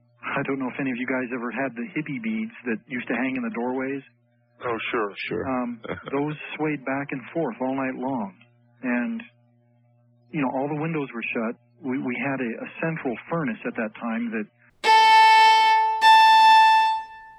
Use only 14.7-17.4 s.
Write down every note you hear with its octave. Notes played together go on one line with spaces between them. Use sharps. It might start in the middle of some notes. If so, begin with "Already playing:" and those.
A4
A5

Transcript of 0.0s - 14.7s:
I don't know if any of you guys ever had the hippie beads that used to hang in the doorways. Oh, sure, sure. Um, those swayed back and forth all night long, and you know all the windows were shut. We we had a, a central furnace at that time that